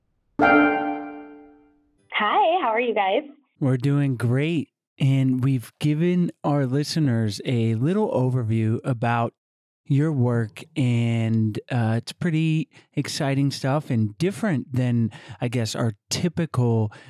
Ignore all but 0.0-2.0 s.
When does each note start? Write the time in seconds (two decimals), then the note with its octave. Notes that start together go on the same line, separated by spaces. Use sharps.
0.39 D4 A4 F5 G5